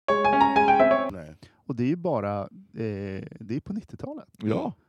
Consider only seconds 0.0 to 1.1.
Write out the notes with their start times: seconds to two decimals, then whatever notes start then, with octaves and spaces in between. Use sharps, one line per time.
0.08 G#3 C#5
0.25 G#5
0.33 C#4
0.41 A#5
0.56 G#3 G#5
0.68 G5
0.80 C4 E5
0.91 C#5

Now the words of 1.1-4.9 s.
Nej. Och det är ju bara, eh, det är på 90-talet. Ja.